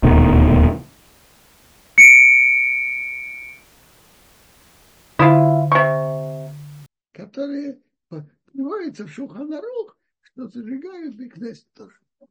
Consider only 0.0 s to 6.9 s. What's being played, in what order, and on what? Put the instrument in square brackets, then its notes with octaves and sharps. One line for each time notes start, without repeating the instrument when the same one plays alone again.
[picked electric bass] D#1 D2 B2 D#3
[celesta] C#7 D7
[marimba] D3 [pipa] E4 F4
[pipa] C3 C#6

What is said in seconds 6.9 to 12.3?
которое приводится в Шуханарух, что зажигают и Кнессет тоже.